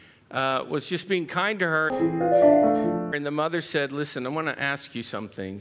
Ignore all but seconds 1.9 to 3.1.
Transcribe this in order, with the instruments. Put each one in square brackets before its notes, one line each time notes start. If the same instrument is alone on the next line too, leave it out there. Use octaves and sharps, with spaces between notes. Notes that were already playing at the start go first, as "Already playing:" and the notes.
Already playing: [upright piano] C4 G#4 [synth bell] A4
[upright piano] E3
[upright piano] F4 [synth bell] B4
[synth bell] D5
[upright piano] D4 [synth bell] E5
[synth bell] F5
[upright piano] A3
F3